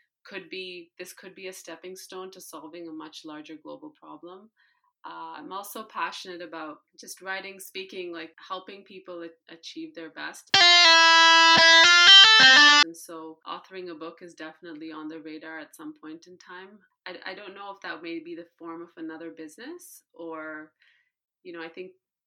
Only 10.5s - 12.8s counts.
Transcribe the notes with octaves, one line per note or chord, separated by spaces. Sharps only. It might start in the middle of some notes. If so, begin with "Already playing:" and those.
G4
F4
E4
E4
F4
G4
A4
C4
D4